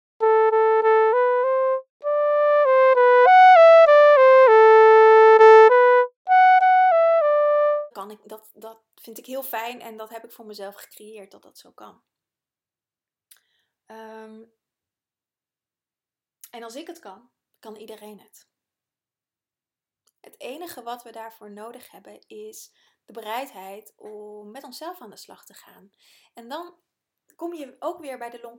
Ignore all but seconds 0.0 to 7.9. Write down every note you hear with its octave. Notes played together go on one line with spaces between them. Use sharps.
A4
A4
A4
B4
C5
D5
C5
B4
F#5
E5
D5
C5
A4
A4
B4
F#5
F#5
E5
D5